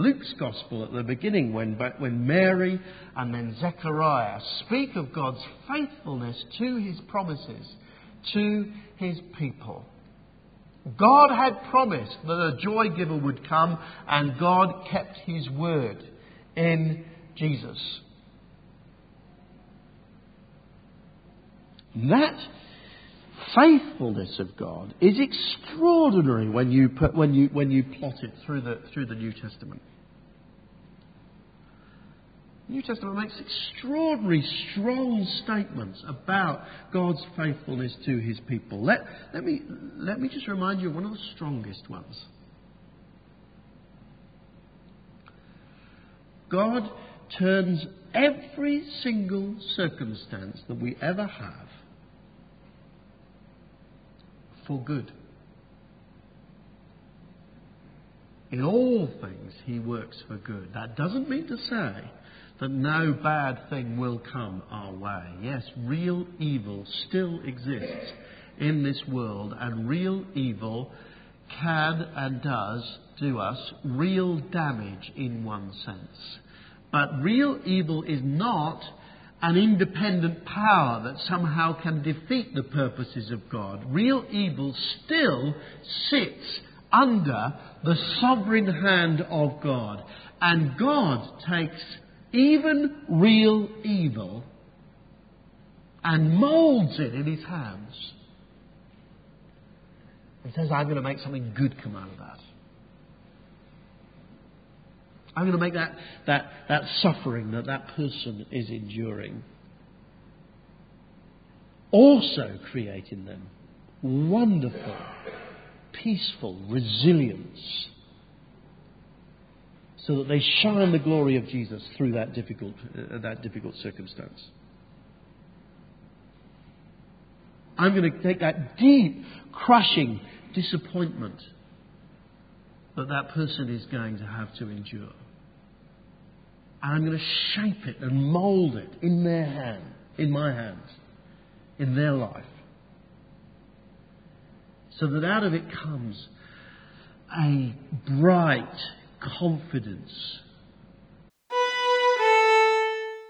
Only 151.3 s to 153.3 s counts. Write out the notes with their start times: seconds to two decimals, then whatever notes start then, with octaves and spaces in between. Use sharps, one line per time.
151.52 B4
152.18 A4